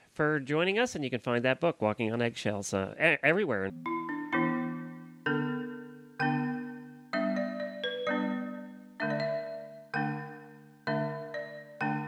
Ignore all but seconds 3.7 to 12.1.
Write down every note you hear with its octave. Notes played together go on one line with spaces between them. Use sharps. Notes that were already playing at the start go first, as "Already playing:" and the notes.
Already playing: E3 B3
E4
D4
E3 B3 D4 E4
D3 B3 D4 A4
D3 B3 D4 G5
G3 B3 D4 E5
D5
D5
B4
G3 B3 D4 D5
D3 A3 D4 E5
D5
E5
D3 A3 D4 G5
D3 A3 D4 E5
D5
D3 A3 D4 G5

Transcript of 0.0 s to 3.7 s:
for joining us, and you can find that book, "Walking on Eggshells," uh, everywhere, and